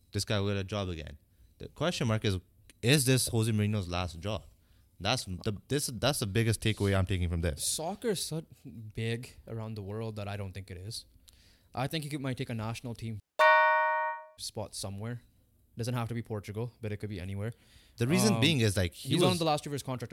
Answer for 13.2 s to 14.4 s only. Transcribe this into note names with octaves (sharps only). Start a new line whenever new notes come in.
D#5 A#5 C#6 F#6 A#6 D7